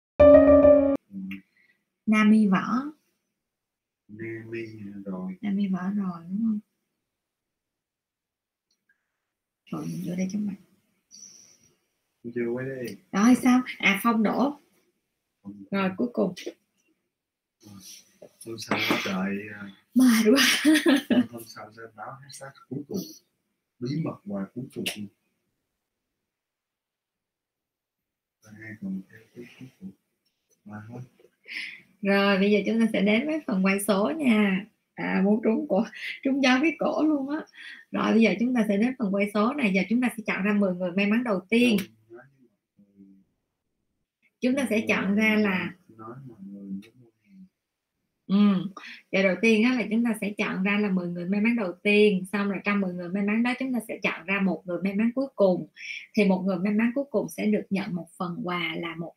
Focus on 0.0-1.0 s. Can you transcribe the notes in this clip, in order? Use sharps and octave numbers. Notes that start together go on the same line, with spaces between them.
C#4 D5
D#5
D5
C#4 D5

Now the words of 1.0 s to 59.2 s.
Ừ, nami võ Nami rồi. Nami võ rồi đúng không? Rồi mình vô đây cho mặt chưa quay đây. Rồi sao? À phong đổ. Rồi cuối cùng. Hôm sau đợi à, mệt quá. hôm sau sẽ báo hashtag cuối cùng. Bí mật và cuối cùng. Và hai còn theo cuối cùng. Mà thôi rồi, bây giờ chúng ta sẽ đến với phần quay số nha. À muốn trúng cổ, trúng giao cái cổ luôn á. Rồi, bây giờ chúng ta sẽ đến phần quay số này. Giờ chúng ta sẽ chọn ra 10 người may mắn đầu tiên. Chúng ta sẽ chọn ra là ừ giờ đầu tiên á là chúng ta sẽ chọn ra là 10 người may mắn đầu tiên. Xong rồi trong 10 người may mắn đó chúng ta sẽ chọn ra một người may mắn cuối cùng. Thì một người may mắn cuối cùng sẽ được nhận một phần quà là một